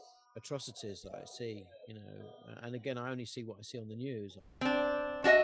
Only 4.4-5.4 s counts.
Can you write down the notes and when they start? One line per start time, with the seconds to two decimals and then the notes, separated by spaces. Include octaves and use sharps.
4.61 C4 D4
5.24 D4 F#4 G#4 D#5 E5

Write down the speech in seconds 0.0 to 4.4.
atrocities that I see, you know, and again, I only see what I see on the news.